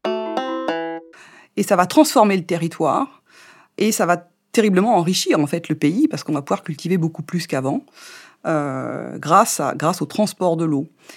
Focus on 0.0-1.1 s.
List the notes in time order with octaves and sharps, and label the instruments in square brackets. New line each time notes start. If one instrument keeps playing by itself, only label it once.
[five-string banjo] A3 [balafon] F#4
[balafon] E4
[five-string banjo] C4
[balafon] E4
[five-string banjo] E3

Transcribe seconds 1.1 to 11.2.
Et ça va transformer le territoire et ça va terriblement enrichir en fait le pays parce qu'on va pouvoir cultiver beaucoup plus qu'avant grâce au transport de l'eau.